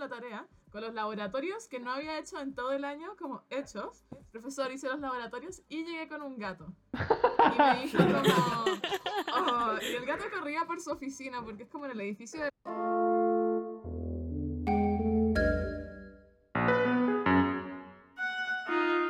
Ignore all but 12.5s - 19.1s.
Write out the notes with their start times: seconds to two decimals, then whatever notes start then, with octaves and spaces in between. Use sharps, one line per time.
12.65 A3 F4 D#5
13.84 E1 E2
14.31 D3
14.67 G#3 F#5 G5
14.99 A3
15.35 A#1 G2 D#5 F6 G#6
16.55 A#1
16.68 B4
16.85 B3
17.08 G#4
17.26 F#2
18.19 F#5
18.67 D#4 F4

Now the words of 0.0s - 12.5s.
la tarea, con los laboratorios que no había hecho en todo el año, como hechos. Profesor, hice los laboratorios y llegué con un gato. Y me dijo como... oh, y el gato corría por su oficina, porque es como en el edificio de